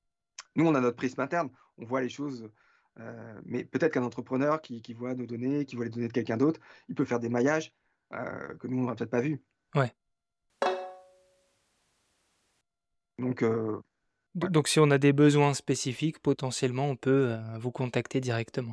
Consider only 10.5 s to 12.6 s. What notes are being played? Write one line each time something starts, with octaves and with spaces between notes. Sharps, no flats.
F#4 C#5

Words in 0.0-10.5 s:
nous, on a notre prisme interne, on voit les choses mais peut-être qu'un entrepreneur qui, qui, voit nos données, qui voit les données de quelqu'un d'autre, il peut faire des maillages que nous, on n'a peut-être pas vu. Ouais.